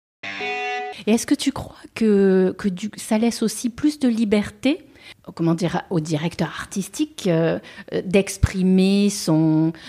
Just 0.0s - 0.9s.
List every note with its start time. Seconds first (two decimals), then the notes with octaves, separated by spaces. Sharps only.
0.24 G2
0.40 B3 G#4 F#5